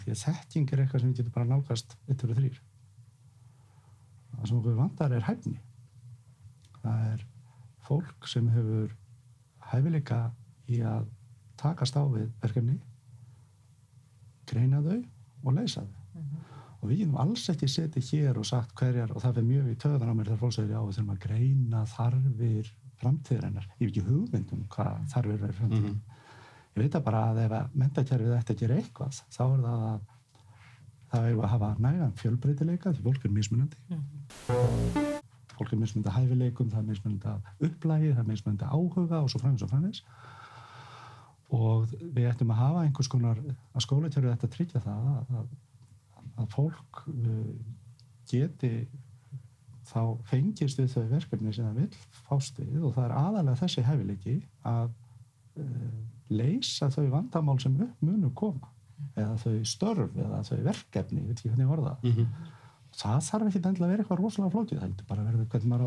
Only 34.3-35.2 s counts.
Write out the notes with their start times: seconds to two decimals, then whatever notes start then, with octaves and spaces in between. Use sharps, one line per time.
34.49 B2
34.64 A#1
34.96 D4